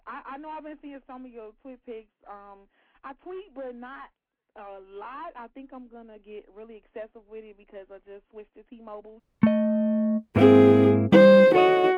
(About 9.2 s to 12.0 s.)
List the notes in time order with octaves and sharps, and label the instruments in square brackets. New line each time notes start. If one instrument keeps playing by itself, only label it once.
[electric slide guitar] A3 D#5
[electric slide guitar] G#2 A#3 E4 [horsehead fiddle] C4 G#4
[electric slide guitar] G3 [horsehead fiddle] C5
[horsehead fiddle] F#4 [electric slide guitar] A4 C#5 D#5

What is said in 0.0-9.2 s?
I, I know I've been seeing some of your tweet pics. Um, I tweet, but not a lot. I think I'm gonna get really excessive with it because I just switched to T-Mobile.